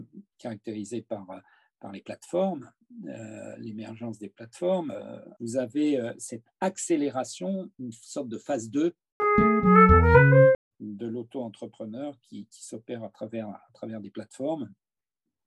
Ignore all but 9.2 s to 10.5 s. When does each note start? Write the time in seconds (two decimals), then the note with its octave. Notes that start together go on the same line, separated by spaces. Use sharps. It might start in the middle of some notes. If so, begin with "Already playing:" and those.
Already playing: G#4
9.38 A3
9.63 F#3 G#4
9.75 A4
9.88 E2 A4
10.01 A#4
10.14 C#3 B4
10.31 C5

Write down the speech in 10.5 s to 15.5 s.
de l'auto-entrepreneur qui, s'opère à travers, des plateformes,